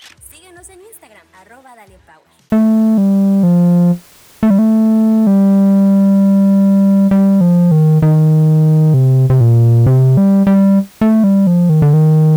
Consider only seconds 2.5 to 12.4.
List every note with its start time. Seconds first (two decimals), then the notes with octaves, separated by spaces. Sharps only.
2.52 A3
2.98 G3
3.43 F3
4.43 A3
4.50 G3
4.59 A3
5.27 G3
7.11 G3
7.41 F3
7.71 D#3
8.02 D#3
8.94 C3
9.30 C3
9.41 A#2
9.86 C3
10.17 G3
10.47 G3
11.01 A3
11.24 G3
11.47 F3
11.69 D#3
11.82 D3
11.94 D#3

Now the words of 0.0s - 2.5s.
Síguenos en Instagram, arroba Power.